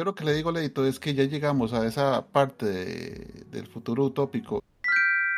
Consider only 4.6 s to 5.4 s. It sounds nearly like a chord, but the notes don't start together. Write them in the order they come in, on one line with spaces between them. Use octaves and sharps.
B6 F6 G6 D7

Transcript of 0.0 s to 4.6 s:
lo que le digo, Leito, es que ya llegamos a esa parte de- del futuro utópico,